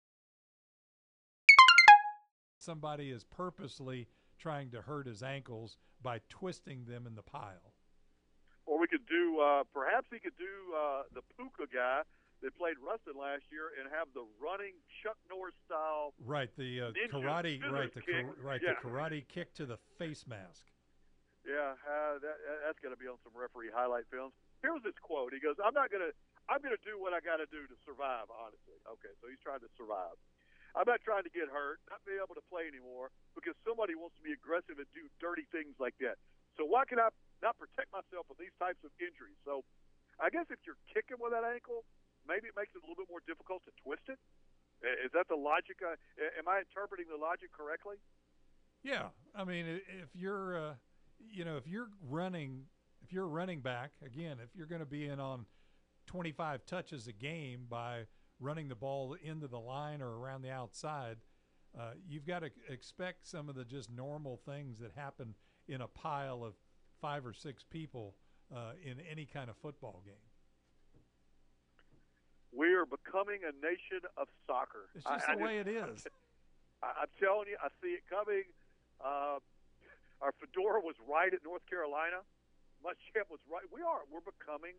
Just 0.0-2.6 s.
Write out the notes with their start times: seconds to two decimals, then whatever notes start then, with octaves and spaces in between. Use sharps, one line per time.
1.49 C#7
1.59 C6
1.68 F6
1.78 C7
1.88 G#5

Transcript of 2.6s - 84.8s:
somebody is purposely trying to hurt his ankles by twisting them in the pile. Or we could do, uh, perhaps he could do uh, the Puka guy that played Ruston last year and have the running Chuck Norris style. Right, the uh, karate, right, the kick. right, Yeah. the karate kick to the face mask. Yeah, uh, that, that's going to be on some referee highlight films. Here was his quote. He goes, "I'm not going to. I'm going to do what I got to do to survive. Honestly, okay. So he's trying to survive. I'm not trying to get hurt, not be able to play anymore because somebody wants to be aggressive and do dirty things like that. So why can I not protect myself from these types of injuries? So I guess if you're kicking with that ankle, maybe it makes it a little bit more difficult to twist it. Is that the logic? Uh, am I interpreting the logic correctly? Yeah, I mean, if you're, uh, you know, if you're running, if you're a running back, again, if you're going to be in on 25 touches a game by running the ball into the line or around the outside, uh, you've got to expect some of the just normal things that happen in a pile of five or six people uh, in any kind of football game. We are becoming a nation of soccer. It's just I- the I way it is. I, I'm telling you, I see it coming. Uh, our fedora was right at North Carolina. Muschamp was right. We are. We're becoming